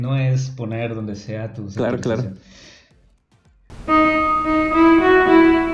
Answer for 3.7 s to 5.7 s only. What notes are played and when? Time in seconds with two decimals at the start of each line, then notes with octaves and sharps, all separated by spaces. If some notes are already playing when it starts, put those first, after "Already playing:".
3.88 D#4
4.45 D#4
4.74 E4
5.01 F#4
5.29 E4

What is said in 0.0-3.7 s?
no es poner donde sea tu Claro, claro.